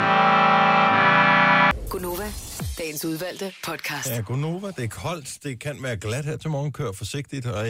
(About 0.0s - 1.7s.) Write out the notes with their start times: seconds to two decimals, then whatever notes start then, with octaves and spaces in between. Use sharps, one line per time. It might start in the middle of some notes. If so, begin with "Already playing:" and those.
Already playing: A2 E3 G3 C4
0.88 C#3 E3 G3 B3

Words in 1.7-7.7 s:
Gunova, dagens udvalgte podcast. Ja, godnova, det er koldt, det kan være glat her til morgen, kør forsigtigt, og